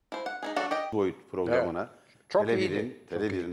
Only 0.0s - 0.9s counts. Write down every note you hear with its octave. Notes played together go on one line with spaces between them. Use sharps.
E4 C5
F#5
D#4 E4 G#4
F#3 D4 F#4 A4
G4 D#5 G5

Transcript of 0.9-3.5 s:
boyut programına Evet. Çok Tele1'in, iyiydi, çok Tele1'in